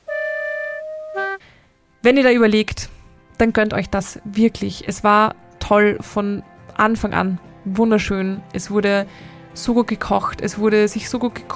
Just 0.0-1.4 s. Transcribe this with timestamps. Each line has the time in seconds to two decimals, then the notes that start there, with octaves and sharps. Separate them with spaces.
0.08 D5 D#5
1.15 G4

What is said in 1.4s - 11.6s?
Wenn ihr da überlegt, dann gönnt euch das wirklich. Es war toll von Anfang an. Wunderschön. Es wurde so gut gekocht, es wurde sich so gut